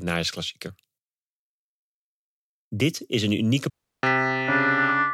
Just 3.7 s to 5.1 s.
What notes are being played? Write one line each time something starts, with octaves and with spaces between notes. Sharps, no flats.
C3 A6 B6
C#3 D4
D6